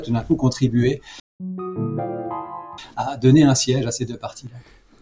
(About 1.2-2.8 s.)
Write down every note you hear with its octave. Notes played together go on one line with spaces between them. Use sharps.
F#3
F#4 D#6
A#2 D3 G3 A#3 E4 A4
E4 F4 C5 D5 F5 G5
G#5 A5 B5 C6 D#6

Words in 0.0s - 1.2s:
tout d'un coup contribuer